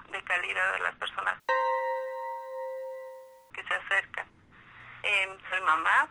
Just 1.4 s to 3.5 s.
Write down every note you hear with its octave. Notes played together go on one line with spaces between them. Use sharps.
C5 A#5 B6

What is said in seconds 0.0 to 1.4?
de calidad a las personas